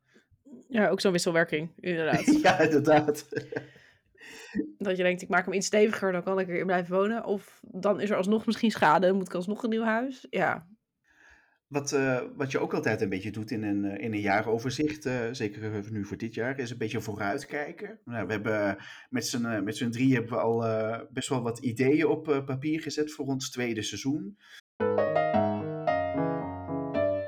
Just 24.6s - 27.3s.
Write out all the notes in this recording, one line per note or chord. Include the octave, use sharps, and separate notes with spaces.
G#2 A4 B4
C#5 D#5
D#3
D#5 F5
G#2 E5 F#5
D#3
F#2 D#5 F5
C#3 E3
F#2
C#3 E3
G2 D5 E5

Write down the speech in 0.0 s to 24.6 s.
ja, ook zo'n wisselwerking, inderdaad. ja, inderdaad. dat je denkt, ik maak hem iets steviger, dan kan ik erin blijven wonen. Of dan is er alsnog misschien schade, dan moet ik alsnog een nieuw huis. Ja, Wat, eh, wat je ook altijd een beetje doet in een, eh, in een jaaroverzicht, eh, zeker nu voor dit jaar, is een beetje vooruitkijken. Nou, we hebben met z'n, drie hebben we al best wel wat ideeën op papier gezet voor ons tweede seizoen.